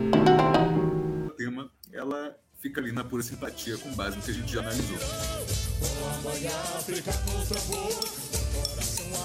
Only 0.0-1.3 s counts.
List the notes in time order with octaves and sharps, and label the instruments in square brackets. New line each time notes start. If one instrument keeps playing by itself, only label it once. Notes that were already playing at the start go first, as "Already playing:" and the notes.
Already playing: [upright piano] A2 C3
[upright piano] B2 D#3 [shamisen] E4
[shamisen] F#4
C4 E4
[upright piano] C3 E3 [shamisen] D#4 F#4
[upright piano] D#3 F#3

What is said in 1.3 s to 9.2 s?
tema, ela fica ali na pura simpatia com base no que a gente já analisou. Coração